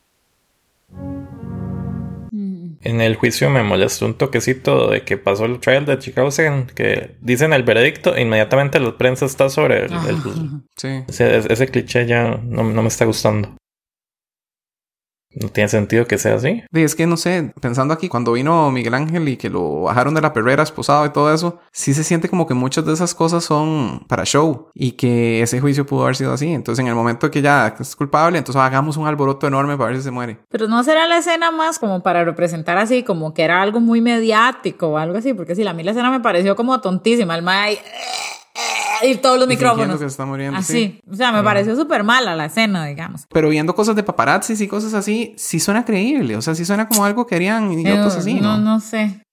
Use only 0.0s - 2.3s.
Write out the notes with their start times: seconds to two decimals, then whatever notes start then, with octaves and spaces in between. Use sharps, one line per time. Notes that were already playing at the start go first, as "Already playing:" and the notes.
0.91 F#1 D#2 C3 F#3 C#4
1.37 D#2 G#2 C#3 F#3 G3 A#3